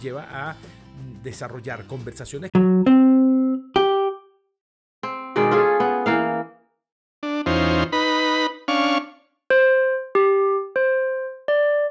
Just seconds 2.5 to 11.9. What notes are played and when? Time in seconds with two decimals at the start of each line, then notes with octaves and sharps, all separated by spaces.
2.55 F#3
2.86 C4
3.76 G4
5.03 C4
5.36 B2 D#3 G#3 D5
5.51 C#4 F4 G#4 A4
5.80 B3
6.06 E3 A#3 F5
7.23 D4
7.46 E2 C#4 D#4 F4 C5
7.92 D#4 B4 B5
8.68 C#4 D4 F5 C#6
9.50 C5
10.15 G4
10.76 C5
11.48 D5